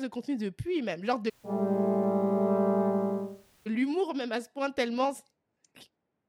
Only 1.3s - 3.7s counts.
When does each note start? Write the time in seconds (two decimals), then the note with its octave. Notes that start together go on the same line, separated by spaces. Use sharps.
1.45 A2 G3 G#3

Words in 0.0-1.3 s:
de contenu depuis, même? Genre de